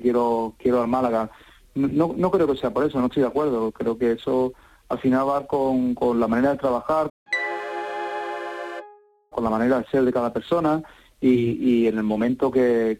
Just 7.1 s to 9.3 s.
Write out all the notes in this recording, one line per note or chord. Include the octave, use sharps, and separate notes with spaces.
F4 G#4 C5 D5 G#5 B6